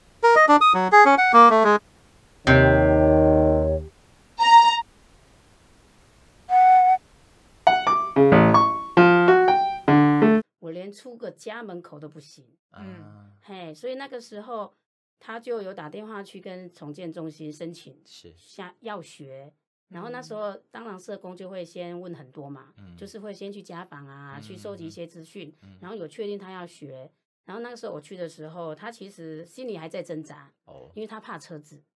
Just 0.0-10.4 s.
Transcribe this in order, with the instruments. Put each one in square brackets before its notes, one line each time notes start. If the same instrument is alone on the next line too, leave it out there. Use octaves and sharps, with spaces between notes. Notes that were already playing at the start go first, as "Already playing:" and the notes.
[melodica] A#4
D#5
D4
D#6
F#3
G#4
C#4
F#5
A#3
A3
G#3
[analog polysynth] D#2 [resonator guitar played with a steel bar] C3 [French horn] D#3 [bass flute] C#5
[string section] A#5
[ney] F#5
[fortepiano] F#5
D6
C#3
A1
C#6
F3
F#4
G5
D3
A3